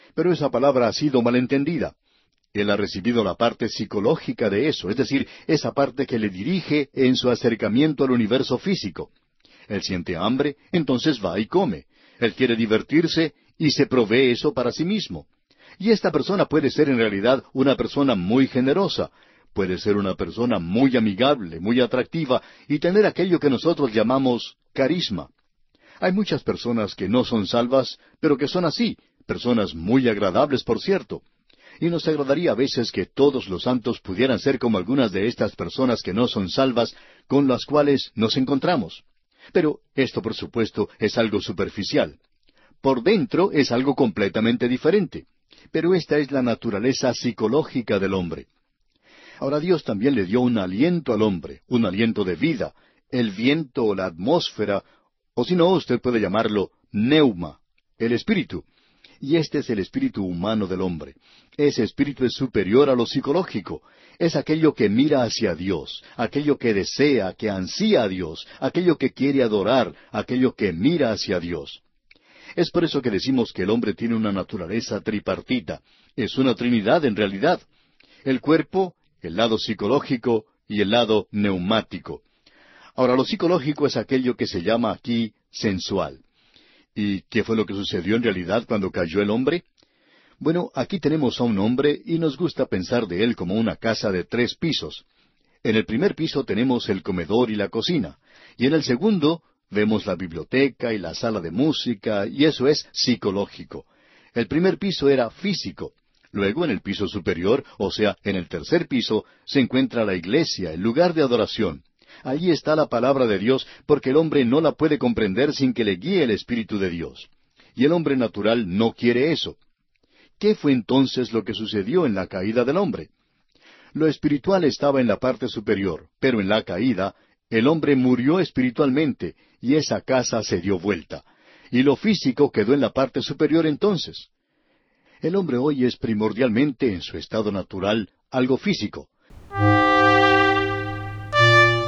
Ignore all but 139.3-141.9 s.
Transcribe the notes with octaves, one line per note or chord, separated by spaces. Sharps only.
G#2 G4
A#2 D5